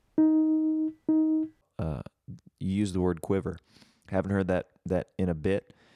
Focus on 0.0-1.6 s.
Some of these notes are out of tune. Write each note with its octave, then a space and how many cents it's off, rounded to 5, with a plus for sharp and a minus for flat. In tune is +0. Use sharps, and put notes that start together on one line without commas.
D#4 +10
D#4 +15